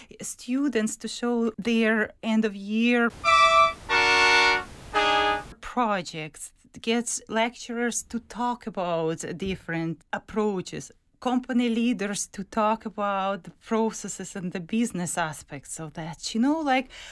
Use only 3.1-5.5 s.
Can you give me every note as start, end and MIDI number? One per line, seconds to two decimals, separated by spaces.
3.25 3.65 76
3.25 3.65 86
3.89 4.57 62
3.89 4.57 66
3.89 4.57 70
3.89 4.57 81
3.89 4.57 85
4.94 5.36 62
4.94 5.36 63
4.94 5.36 68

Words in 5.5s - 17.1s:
projects gets lecturers to talk about different approaches company leaders to talk about the processes and the business aspects of that. You know, like,